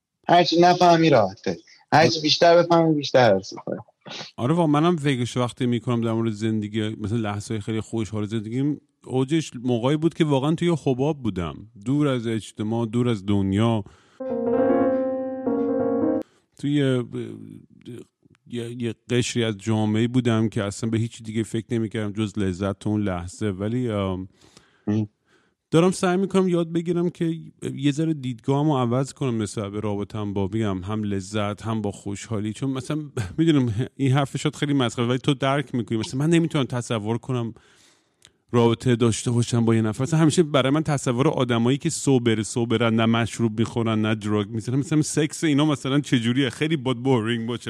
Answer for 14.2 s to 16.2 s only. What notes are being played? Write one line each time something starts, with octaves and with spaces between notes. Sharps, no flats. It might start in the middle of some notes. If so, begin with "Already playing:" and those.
Already playing: C4
A#3
A#3
C4
A#3 C#4
C#4 F4
C4
A#3 C#4
A#3
C4
A#3 C#4
C4 D#4